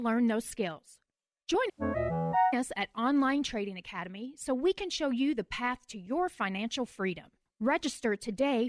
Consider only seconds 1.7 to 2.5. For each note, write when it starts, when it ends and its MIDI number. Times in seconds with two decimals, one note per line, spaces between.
1.80 1.89 41
1.80 1.89 57
1.80 1.89 62
1.80 1.89 72
1.80 1.89 73
1.94 2.06 38
1.94 2.06 46
1.94 2.06 75
1.94 2.06 76
2.10 2.32 40
2.10 2.32 52
2.34 2.47 78
2.34 2.47 82